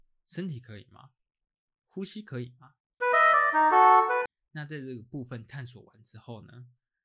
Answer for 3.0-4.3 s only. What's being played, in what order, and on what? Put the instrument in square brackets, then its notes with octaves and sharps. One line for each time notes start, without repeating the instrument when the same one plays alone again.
[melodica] B4
D#5 E5
D5
D#4
F#4 A4
B4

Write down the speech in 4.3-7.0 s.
那在这个部分探索完之后呢，